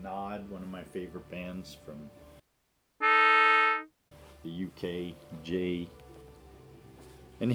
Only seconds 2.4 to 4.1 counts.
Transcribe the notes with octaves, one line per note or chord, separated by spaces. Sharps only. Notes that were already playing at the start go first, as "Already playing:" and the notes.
D#4 A4